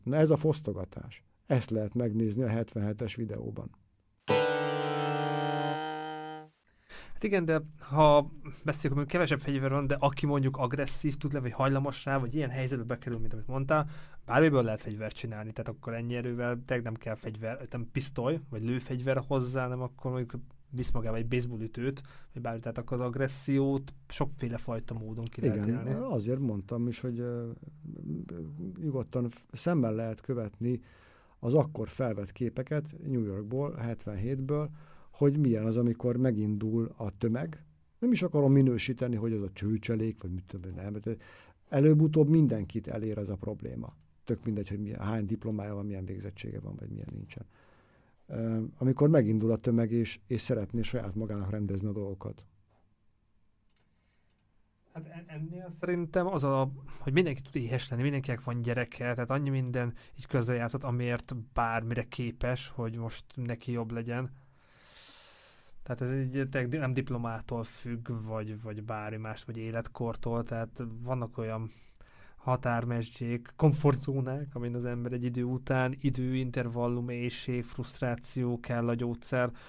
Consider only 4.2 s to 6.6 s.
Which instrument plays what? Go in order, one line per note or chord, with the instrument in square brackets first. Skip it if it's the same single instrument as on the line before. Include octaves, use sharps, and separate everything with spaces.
[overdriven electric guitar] D3 [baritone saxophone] D#3 [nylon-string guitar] A4 B4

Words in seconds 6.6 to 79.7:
Hát igen, de ha beszélünk, hogy kevesebb fegyver van, de aki mondjuk agresszív tud lenni, vagy hajlamos rá, vagy ilyen helyzetbe bekerül, mint amit mondtál, bármiből lehet fegyvert csinálni, tehát akkor ennyi erővel tényleg nem kell fegyver, nem pisztoly, vagy lőfegyver hozzá, nem akkor mondjuk visz magával egy baseballütőt, vagy bármi, tehát akkor az agressziót sokféle fajta módon ki Igen, lehet élni. azért mondtam is, hogy uh, nyugodtan szemben lehet követni az akkor felvett képeket New Yorkból, 77-ből, hogy milyen az, amikor megindul a tömeg. Nem is akarom minősíteni, hogy az a csőcselék, vagy mit tudom, nem. Előbb-utóbb mindenkit elér ez a probléma. Tök mindegy, hogy milyen, hány diplomája van, milyen végzettsége van, vagy milyen nincsen. Amikor megindul a tömeg, és, és szeretné saját magának rendezni a dolgokat. Hát ennél szerintem az a, hogy mindenki tud éhes lenni, mindenkinek van gyereke, tehát annyi minden így közrejátszott, amiért bármire képes, hogy most neki jobb legyen. Tehát ez egy nem diplomától függ, vagy, vagy bármi más, vagy életkortól, tehát vannak olyan határmesdjék, komfortzónák, amin az ember egy idő után, időintervallum, éjség, frusztráció kell a gyógyszer,